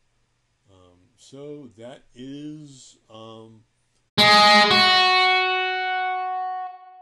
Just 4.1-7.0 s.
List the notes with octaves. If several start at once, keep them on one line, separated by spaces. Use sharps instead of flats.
G#3
F#4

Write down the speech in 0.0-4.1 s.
Um, so that is um,